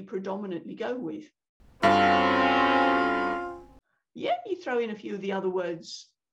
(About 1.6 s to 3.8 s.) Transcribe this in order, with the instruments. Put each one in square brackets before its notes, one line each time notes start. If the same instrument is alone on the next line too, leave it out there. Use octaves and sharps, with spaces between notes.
[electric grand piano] G2 [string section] C4 C#4 [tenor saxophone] F4 [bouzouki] F#4 A4 F5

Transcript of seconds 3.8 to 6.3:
Yeah, you throw in a few of the other words